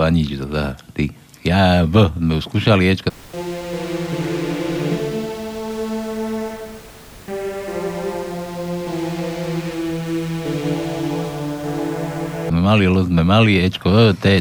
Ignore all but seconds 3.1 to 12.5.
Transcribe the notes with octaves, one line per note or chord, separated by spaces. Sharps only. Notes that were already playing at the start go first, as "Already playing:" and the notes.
F3
E3
D3
A3
A3
G3
F3
F3
E3
E3
E3
D3
D3
E3
E3